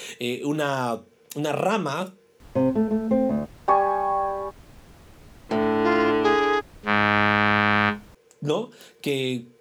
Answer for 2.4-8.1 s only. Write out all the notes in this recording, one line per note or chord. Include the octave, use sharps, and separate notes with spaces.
C3
A3
A3
C4
D2
G3 G#5 C#6
A2 D3
F4
G#4
G#2